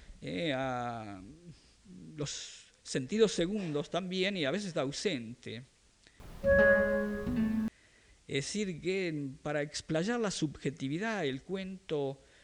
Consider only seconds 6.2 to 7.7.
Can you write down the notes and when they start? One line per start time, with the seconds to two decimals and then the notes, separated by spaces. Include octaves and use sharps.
6.44 G#3 C#5
6.51 F#3
6.58 G#3
7.27 B3
7.36 A3